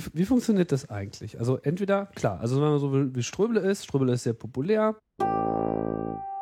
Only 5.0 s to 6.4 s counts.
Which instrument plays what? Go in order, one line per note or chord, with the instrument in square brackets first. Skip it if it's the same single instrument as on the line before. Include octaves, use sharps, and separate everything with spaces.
[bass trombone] A1 [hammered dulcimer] G4